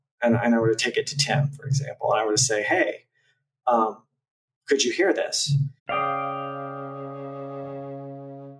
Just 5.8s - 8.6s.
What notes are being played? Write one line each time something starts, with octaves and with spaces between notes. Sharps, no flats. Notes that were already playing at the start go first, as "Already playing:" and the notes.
C#3 D5 F5 G5 D6 D#6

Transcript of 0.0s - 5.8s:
and, and I were to take it to Tim, for example, and I were to say, hey, um, could you hear this?